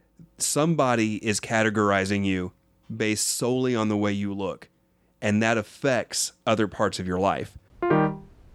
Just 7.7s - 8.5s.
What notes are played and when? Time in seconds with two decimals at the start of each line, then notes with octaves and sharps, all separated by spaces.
7.82 F4
7.90 D#3 G3 G4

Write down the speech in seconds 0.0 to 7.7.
Somebody is categorizing you based solely on the way you look, and that affects other parts of your life.